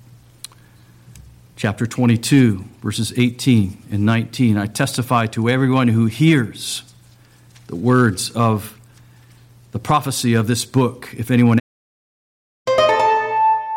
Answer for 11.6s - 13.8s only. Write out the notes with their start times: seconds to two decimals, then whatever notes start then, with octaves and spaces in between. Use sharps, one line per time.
12.67 C5
12.78 D#5
12.89 A4
13.00 A5